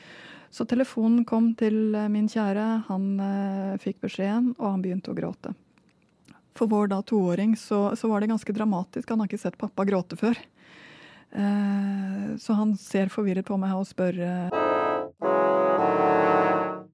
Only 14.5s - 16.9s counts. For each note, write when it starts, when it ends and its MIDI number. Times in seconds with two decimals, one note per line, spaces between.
14.51 15.03 41
14.51 15.03 44
14.51 15.03 50
14.51 15.03 63
14.51 15.03 64
15.22 15.75 49
15.22 15.75 52
15.22 15.75 54
15.22 15.75 56
15.78 16.83 45
15.78 16.83 50
15.78 16.83 51
15.78 16.83 54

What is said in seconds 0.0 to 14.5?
Så telefonen kom til eh, min kjære, han eh, fikk beskjeden, og han begynte å gråte. For vår da toåring så, så var det ganske dramatisk, han har ikke sett pappa gråte før. Eh, så han ser forvirret på meg og spør